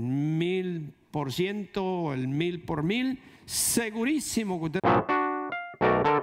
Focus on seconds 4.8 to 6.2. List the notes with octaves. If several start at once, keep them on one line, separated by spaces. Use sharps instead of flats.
C2 G2 A#2 F3 F#3 E5
D4 F#4
F5
B1 A3 F#4 A#4 D5 A#5
D3 A4 A#4 D5